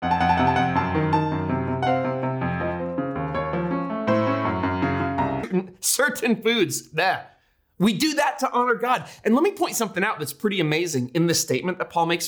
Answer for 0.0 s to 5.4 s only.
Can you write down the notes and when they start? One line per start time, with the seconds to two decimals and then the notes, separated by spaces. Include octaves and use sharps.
0.02 F2 F#5
0.11 A5
0.20 F2 F#5
0.29 A5
0.37 C3 F#5
0.47 A5
0.56 F2 F#5
0.75 F#2 A5
0.95 D#3
1.13 D#3 A5
1.32 F#2
1.49 C3
1.68 C3
1.83 F#5
1.87 C4 F5
2.04 C3
2.23 C3
2.41 F2
2.60 F3 D#5
2.79 C4
2.98 C#3
3.15 D#2
3.34 D#2 C#5
3.53 F3
3.71 C#4
3.90 A3
4.07 A2 C5
4.27 C#4
4.45 F#2
4.63 F#2
4.82 C#3
5.00 C#3
5.18 C2 A#5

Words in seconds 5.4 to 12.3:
foods, that we do that to honor God. And let me point something out that's pretty amazing in this statement that Paul makes